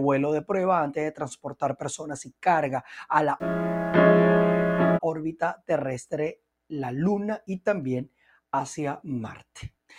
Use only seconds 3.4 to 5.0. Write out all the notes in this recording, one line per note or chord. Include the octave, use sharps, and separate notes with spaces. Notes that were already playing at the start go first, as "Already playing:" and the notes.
Already playing: F3 G#3 C#4 E4
F3 G#3 C#4 E4
F3 G#3 C#4 E4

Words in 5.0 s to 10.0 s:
órbita terrestre, la Luna y también hacia Marte.